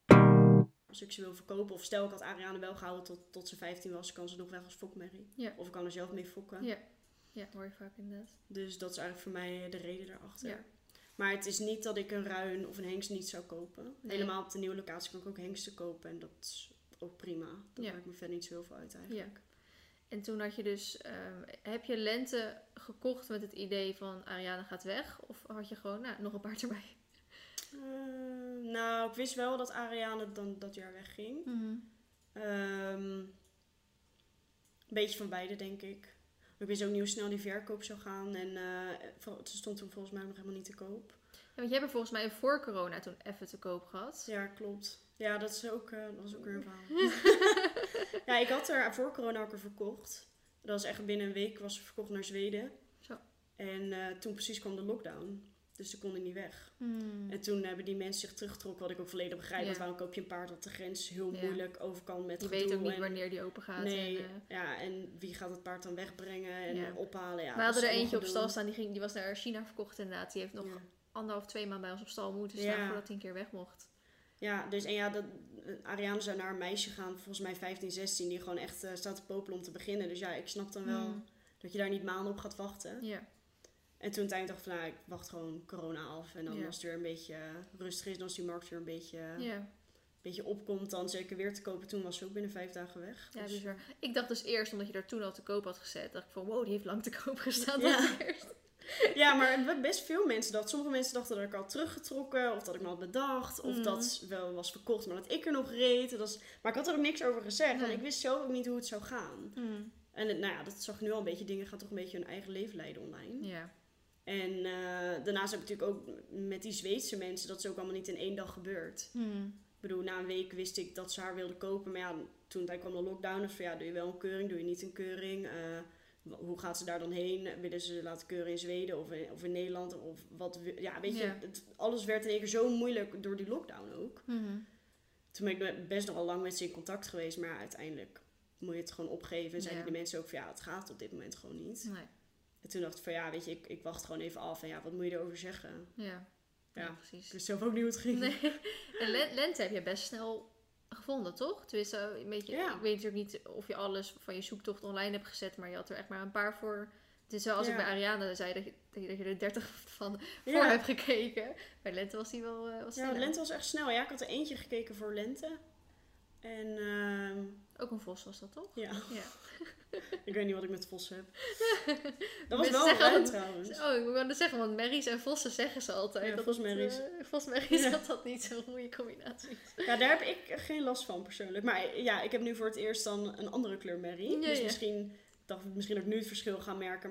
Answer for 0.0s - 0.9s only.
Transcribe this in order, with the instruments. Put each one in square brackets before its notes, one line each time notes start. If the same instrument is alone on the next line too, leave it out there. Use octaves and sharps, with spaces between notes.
[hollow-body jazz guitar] B2 D#3 G3 A#3